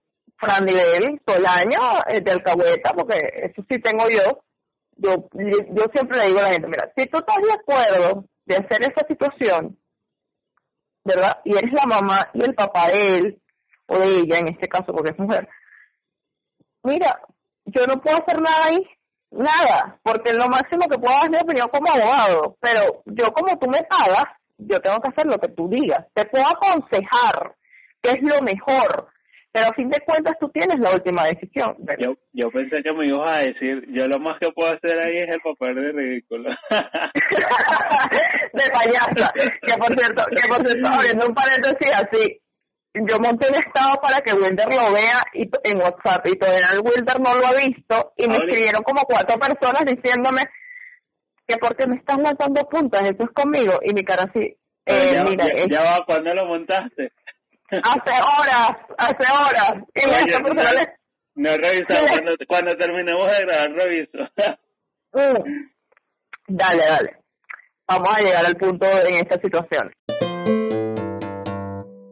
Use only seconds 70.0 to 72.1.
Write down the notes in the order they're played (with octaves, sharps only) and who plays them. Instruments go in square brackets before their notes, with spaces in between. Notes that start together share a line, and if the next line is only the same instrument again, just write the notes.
[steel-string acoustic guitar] D5
F3 C5
A3
A2
G2
G2
G2